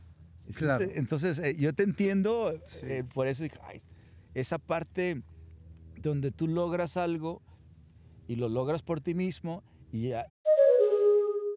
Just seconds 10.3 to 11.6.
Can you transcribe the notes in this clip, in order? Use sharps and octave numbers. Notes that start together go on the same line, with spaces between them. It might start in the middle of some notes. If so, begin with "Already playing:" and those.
D#5
C#5
B4
G#4
G#4